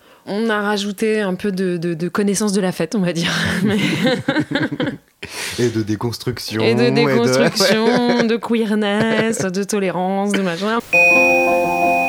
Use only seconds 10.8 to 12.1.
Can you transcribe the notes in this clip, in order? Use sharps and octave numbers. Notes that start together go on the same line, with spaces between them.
F3 D#7
C4 F4
F3
C4 F4
F3
C4 F4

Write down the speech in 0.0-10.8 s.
on a rajouté un peu de, de, de connaissance de la fête, on va dire. Mais- Et de déconstruction. Et de déconstruction, de queerness, de tolérance, de machin.